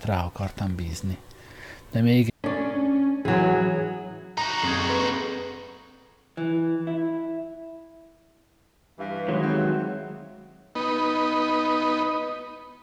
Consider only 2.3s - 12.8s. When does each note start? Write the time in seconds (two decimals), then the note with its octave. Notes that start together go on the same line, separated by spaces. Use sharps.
2.44 C#4 D4 D5
3.25 E3 F#3 G#4
4.38 D#4 F#4 A#5
4.63 F#2 C4 G#4 A4 C#6 G#6
4.89 B4
6.37 E3
6.87 E4
8.99 G2 E3 F5
9.28 D#3 F#3 G#3
9.43 C4 F#4 E5
10.75 B3 D#4